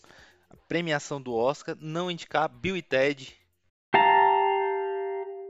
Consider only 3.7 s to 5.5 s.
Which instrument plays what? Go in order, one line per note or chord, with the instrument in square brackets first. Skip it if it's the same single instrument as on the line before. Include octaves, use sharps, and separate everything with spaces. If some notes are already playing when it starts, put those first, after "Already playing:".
[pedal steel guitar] G4 F5 A5 A#5